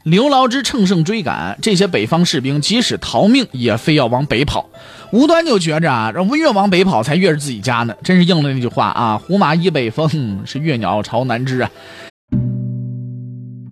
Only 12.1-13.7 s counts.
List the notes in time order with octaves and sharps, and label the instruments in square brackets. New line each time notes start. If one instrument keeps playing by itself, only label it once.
[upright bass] B2 G3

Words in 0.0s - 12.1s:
刘牢之乘胜追赶，这些北方士兵即使逃命，也非要往北跑。无端就觉着啊，这越往北跑才越是自己家呢。真是应了那句话啊：“胡马依北风，是越鸟朝南枝啊。”